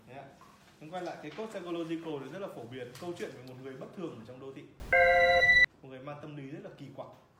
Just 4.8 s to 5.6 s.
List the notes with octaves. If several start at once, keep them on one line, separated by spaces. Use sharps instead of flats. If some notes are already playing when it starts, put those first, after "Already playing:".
C5 F5 B6